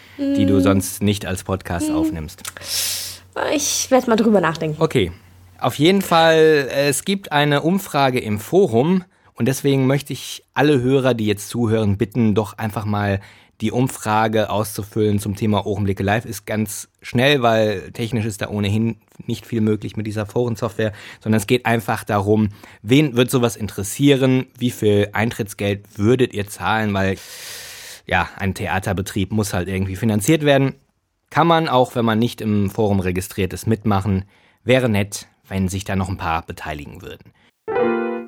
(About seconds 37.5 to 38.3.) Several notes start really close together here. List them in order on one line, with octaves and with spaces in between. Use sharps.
A4 G4 B4 A#3 F4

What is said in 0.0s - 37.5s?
mhm. die du mhm. sonst nicht als Podcast mhm. aufnimmst. Ich werde mal drüber nachdenken. Okay. Auf jeden Fall, es gibt eine Umfrage im Forum und deswegen möchte ich alle Hörer, die jetzt zuhören, bitten, doch einfach mal die Umfrage auszufüllen zum Thema Ohrenblicke Live ist ganz schnell, weil technisch ist da ohnehin nicht viel möglich mit dieser Forensoftware, sondern es geht einfach darum, wen wird sowas interessieren, wie viel Eintrittsgeld würdet ihr zahlen, weil ja, ein Theaterbetrieb muss halt irgendwie finanziert werden. Kann man auch, wenn man nicht im Forum registriert ist, mitmachen. Wäre nett, wenn sich da noch ein paar beteiligen würden.